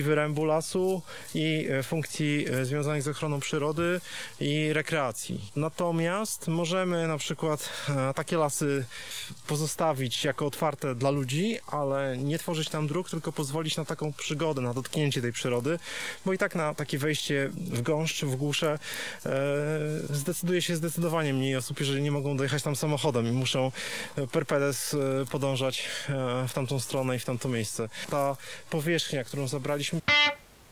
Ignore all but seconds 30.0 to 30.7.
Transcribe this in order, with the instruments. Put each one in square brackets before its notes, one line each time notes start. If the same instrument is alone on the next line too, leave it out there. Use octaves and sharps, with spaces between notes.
[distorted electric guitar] D4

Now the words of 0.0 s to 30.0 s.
wyrębu lasu, i funkcji związanych z ochroną przyrody i rekreacji. Natomiast możemy na przykład e, takie lasy pozostawić jako otwarte dla ludzi, ale nie tworzyć tam dróg, tylko pozwolić na taką przygodę, na dotknięcie tej przyrody, bo i tak na takie wejście w gąszcz, w głusze e, zdecyduje się zdecydowanie mniej osób, jeżeli nie mogą dojechać tam samochodem i muszą e, per pedes e, podążać w tamtą stronę i w tamto miejsce. Ta powierzchnia, którą zabraliśmy